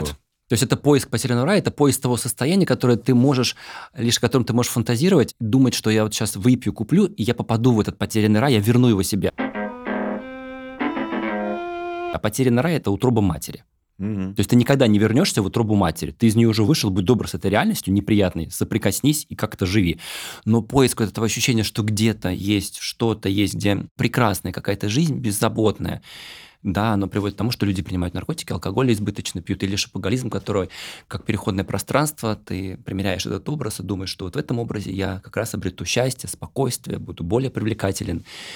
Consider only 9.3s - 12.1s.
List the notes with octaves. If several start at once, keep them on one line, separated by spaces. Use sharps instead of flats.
A2 C3
G#2 B3
G#2 B2
C4
B2 D3 E4
A2 C3
G#2 B2
A2
G#2
F4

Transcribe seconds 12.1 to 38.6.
А потерянный рай– это утроба матери. Мгм. То есть ты никогда не вернешься в утробу матери. Ты из нее уже вышел, будь добр с этой реальностью, неприятной, соприкоснись и как-то живи. Но поиск этого ощущения, что где-то есть что-то есть, где прекрасная какая-то жизнь, беззаботная, да, оно приводит к тому, что люди принимают наркотики, алкоголь избыточно пьют, или шапоголизм, который как переходное пространство, ты примеряешь этот образ и думаешь, что вот в этом образе я как раз обрету счастье, спокойствие, буду более привлекателен.